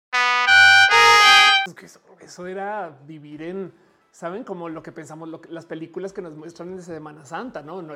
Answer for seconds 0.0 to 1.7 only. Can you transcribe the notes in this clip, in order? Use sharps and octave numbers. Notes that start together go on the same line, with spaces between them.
B3
G5 F#6
G#4 A#4
G5